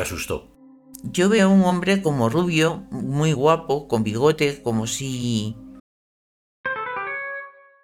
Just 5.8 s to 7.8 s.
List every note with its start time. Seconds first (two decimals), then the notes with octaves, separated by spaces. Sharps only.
6.66 C5
6.76 A4
6.86 B4
6.96 G4
7.07 C#5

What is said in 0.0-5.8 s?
asustó. Yo veo a un hombre como rubio, muy guapo, con bigote, como si